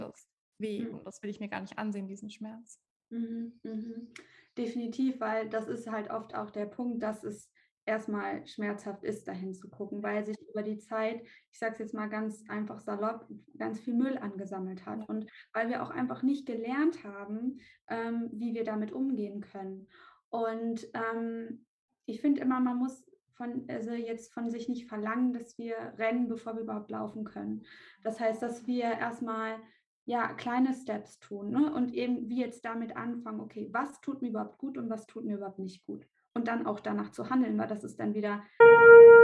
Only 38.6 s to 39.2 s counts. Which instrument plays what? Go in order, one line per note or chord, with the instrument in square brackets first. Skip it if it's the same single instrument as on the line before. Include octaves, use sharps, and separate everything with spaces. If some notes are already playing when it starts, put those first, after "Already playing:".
Already playing: [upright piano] A#4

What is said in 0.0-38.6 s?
das weh mhm. und das will ich mir gar nicht ansehen, diesen Schmerz. Mhm, mhm. Definitiv, weil das ist halt oft auch der Punkt, dass es erstmal schmerzhaft ist, dahin zu gucken, weil sich über die Zeit, ich sage es jetzt mal ganz einfach salopp, ganz viel Müll angesammelt hat und weil wir auch einfach nicht gelernt haben, ähm, wie wir damit umgehen können. Und ähm, ich finde immer, man muss von, also jetzt von sich nicht verlangen, dass wir rennen, bevor wir überhaupt laufen können. Das heißt, dass wir erstmal ja, kleine Steps tun ne? und eben wie jetzt damit anfangen, okay, was tut mir überhaupt gut und was tut mir überhaupt nicht gut und dann auch danach zu handeln, weil das ist dann wieder